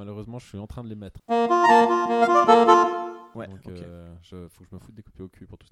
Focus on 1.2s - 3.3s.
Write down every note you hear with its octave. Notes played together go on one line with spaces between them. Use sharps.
A#3
F4
A#5
A#3 A5
F4
A#3
F5
F4
D5
A#3 A4
F4 A4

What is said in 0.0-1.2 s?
Malheureusement, je suis en train de les mettre.